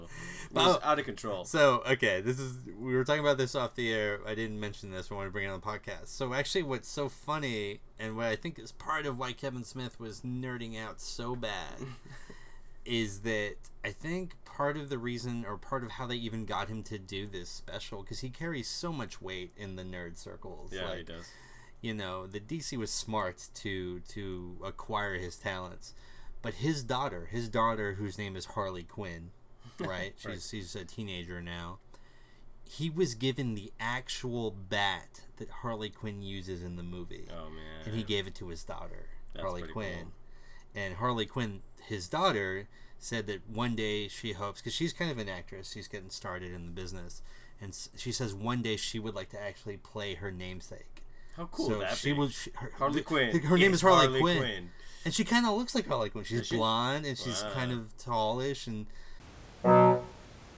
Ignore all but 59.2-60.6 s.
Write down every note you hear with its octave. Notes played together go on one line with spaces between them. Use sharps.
B2 F#3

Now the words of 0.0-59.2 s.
It Oh. was out of control. So okay, this is we were talking about this off the air. I didn't mention this. I want to bring it on the podcast. So actually, what's so funny and what I think is part of why Kevin Smith was nerding out so bad is that I think part of the reason or part of how they even got him to do this special because he carries so much weight in the nerd circles. Yeah, like, he does. you know, the DC was smart to to acquire his talents, but his daughter, his daughter, whose name is Harley Quinn, right? she's Right. she's a teenager now. He was given the actual bat that Harley Quinn uses in the movie, Oh man. and he gave it to his daughter, That's Harley Quinn. cool. And Harley Quinn, his daughter, said that one day she hopes because she's kind of an actress, she's getting started in the business, and she says one day she would like to actually play her namesake. How cool so that she be? was she, her, Harley Quinn. Her name is Harley, Quinn. Quinn. and she kind of looks like Harley Quinn. She's she? blonde and she's Wow. kind of tallish and